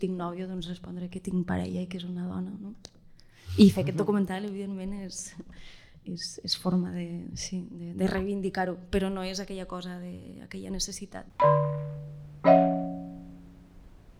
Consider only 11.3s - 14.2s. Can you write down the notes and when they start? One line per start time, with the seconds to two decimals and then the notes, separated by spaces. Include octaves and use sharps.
11.40 D3 D5 B5
12.44 F3 C#4 C#5 D#5 E5 F#5